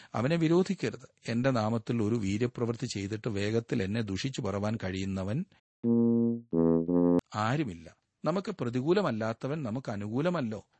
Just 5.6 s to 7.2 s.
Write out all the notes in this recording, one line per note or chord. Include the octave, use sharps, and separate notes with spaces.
A#2
E2
F2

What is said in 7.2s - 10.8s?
ആരുമില്ല. നമുക്ക് പ്രതികൂലമല്ലാത്തവൻ നമുക്ക് അനുകൂലമല്ലോ.